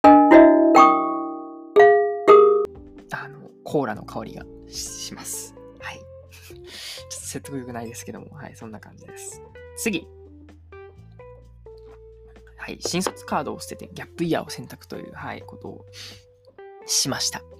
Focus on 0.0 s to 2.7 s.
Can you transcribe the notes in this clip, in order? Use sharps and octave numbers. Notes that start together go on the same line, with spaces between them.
D4 A#4 D#5 G#5
E4 F#4 C#5 D#5 E5
A#4 G5 C#6 D#6
G#4 F5
G4 G#4 A#4 D#6